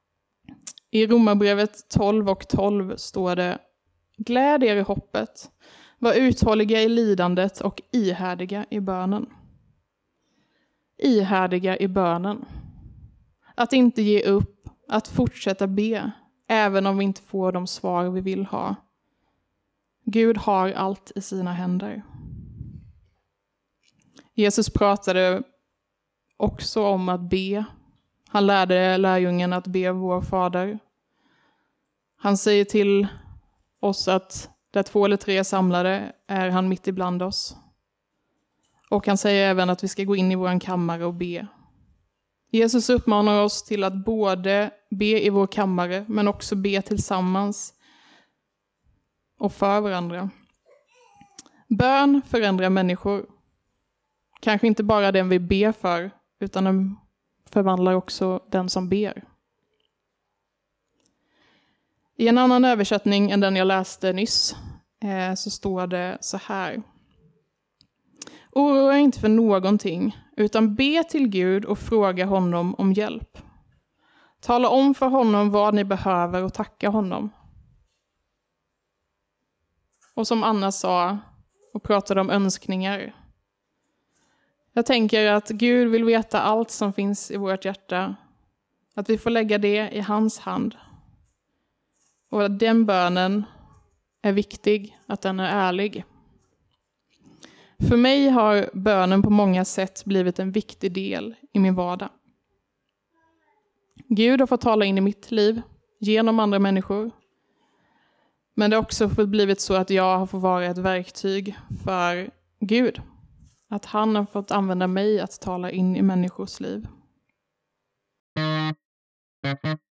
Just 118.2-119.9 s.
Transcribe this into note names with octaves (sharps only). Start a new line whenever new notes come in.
D#3
C#3
D#3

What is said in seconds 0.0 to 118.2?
I Romarbrevet 12 och 12 står det Gläd er i hoppet, var uthålliga i lidandet och ihärdiga i bönen. Ihärdiga i bönen. Att inte ge upp, att fortsätta be, även om vi inte får de svar vi vill ha. Gud har allt i sina händer. Jesus pratade också om att be. Han lärde lärjungen att be vår Fader. Han säger till oss att där två eller tre är samlade är han mitt ibland oss. Och han säger även att vi ska gå in i vår kammare och be. Jesus uppmanar oss till att både be i vår kammare, men också be tillsammans och för varandra. Bön förändrar människor. Kanske inte bara den vi ber för, utan den förvandlar också den som ber. I en annan översättning än den jag läste nyss eh, så står det så här. Oroa er inte för någonting, utan be till Gud och fråga honom om hjälp. Tala om för honom vad ni behöver och tacka honom. Och som Anna sa och pratade om önskningar. Jag tänker att Gud vill veta allt som finns i vårt hjärta. Att vi får lägga det i hans hand. Och att den bönen är viktig, att den är ärlig. För mig har bönen på många sätt blivit en viktig del i min vardag. Gud har fått tala in i mitt liv genom andra människor. Men det har också blivit så att jag har fått vara ett verktyg för Gud. Att han har fått använda mig att tala in i människors liv.